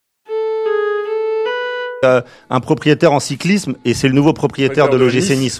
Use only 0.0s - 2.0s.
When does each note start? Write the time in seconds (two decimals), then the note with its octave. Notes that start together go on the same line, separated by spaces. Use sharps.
0.27 A4
0.66 G#4
1.07 A4
1.46 B4